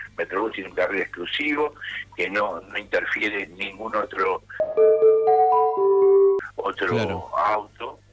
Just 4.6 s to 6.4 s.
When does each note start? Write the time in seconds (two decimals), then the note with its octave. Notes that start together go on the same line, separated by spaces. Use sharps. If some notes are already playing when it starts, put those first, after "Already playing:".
Already playing: D#5
4.77 A4
5.02 A4
5.27 F#5
5.52 B5
5.77 G4
6.02 G4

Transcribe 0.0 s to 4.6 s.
Metrobús tiene un carril exclusivo que no, no interfiere ningún otro